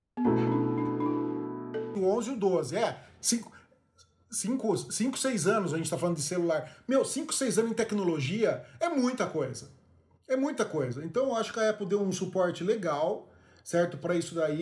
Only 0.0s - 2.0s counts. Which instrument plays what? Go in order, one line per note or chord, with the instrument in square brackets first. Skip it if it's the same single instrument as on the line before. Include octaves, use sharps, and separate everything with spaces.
[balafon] B3
[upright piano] B2 A3 E4 [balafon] C#4
[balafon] C#4
D4
D4
D4
E4
A4